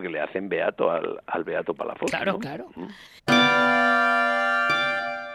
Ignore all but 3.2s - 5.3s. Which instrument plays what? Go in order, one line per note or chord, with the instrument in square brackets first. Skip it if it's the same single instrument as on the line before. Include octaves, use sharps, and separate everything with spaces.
[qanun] B3 D6 [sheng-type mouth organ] D5 F5 G5
[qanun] D6